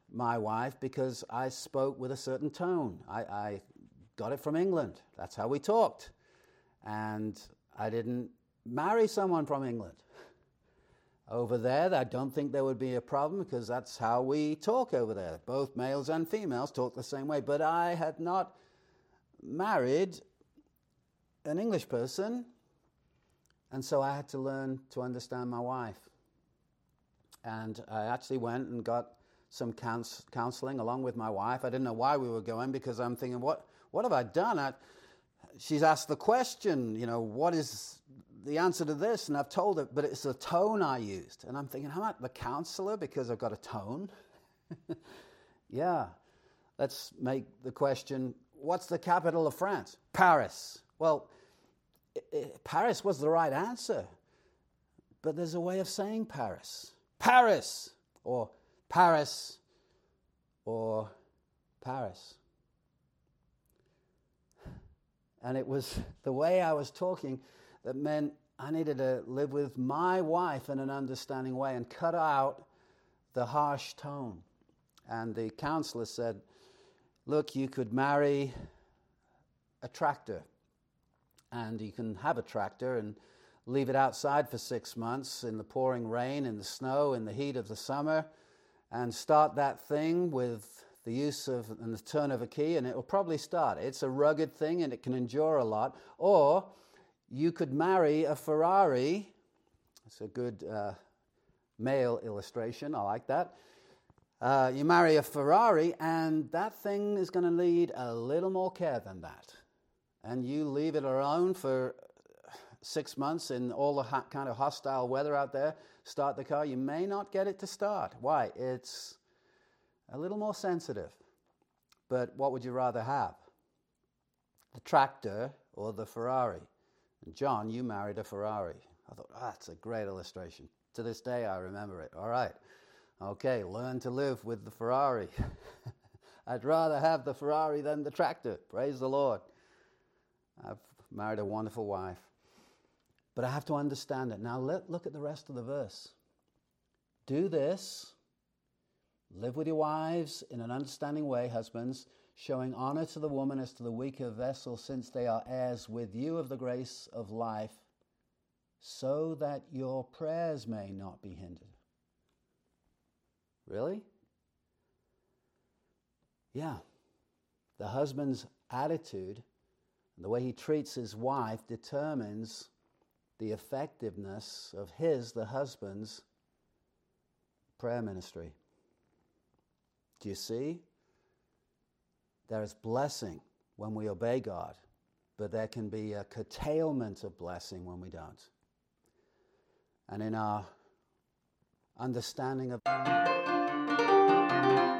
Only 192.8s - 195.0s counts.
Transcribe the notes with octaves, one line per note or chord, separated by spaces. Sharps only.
C3 F5
F3 A#3 D4
F3 C5
D4 F4
D3
A#3 D4
A#4
D3 G4
F3 A#3 D4
C3 F4
G4
G3 C4
F4